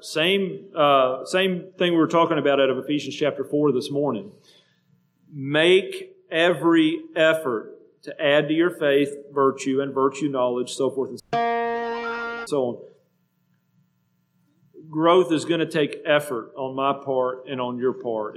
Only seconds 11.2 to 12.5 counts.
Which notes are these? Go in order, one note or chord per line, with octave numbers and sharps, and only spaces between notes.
A#3